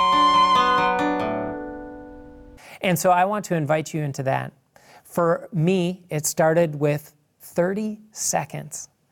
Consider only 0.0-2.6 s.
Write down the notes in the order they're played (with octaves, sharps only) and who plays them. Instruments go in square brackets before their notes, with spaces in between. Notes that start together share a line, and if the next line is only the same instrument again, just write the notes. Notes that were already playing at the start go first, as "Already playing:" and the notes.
Already playing: [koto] F#3 [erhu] C6
[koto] D4
F#3
B3
F#3
D4
A2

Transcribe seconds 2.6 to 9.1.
And so I want to invite you into that. For me, it started with 30 seconds